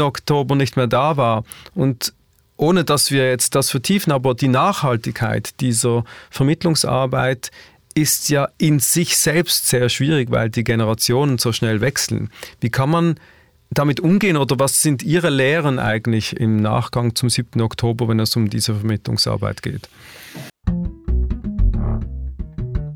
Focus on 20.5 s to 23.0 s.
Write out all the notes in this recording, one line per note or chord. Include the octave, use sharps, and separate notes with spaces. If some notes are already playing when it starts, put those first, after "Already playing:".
F3
E4
B1
B3
G#3
F#1
D1
C2
D#3
B2
D3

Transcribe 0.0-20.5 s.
Oktober nicht mehr da war. Und ohne dass wir jetzt das vertiefen, aber die Nachhaltigkeit dieser Vermittlungsarbeit ist ja in sich selbst sehr schwierig, weil die Generationen so schnell wechseln. Wie kann man damit umgehen oder was sind Ihre Lehren eigentlich im Nachgang zum 7. Oktober, wenn es um diese Vermittlungsarbeit geht?